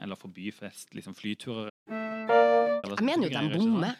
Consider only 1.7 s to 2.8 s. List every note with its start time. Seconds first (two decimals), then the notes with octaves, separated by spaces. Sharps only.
1.88 A3 E5
2.29 A#3 A#4 D5 F5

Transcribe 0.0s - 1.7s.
eller forby flest liksom, flyturer.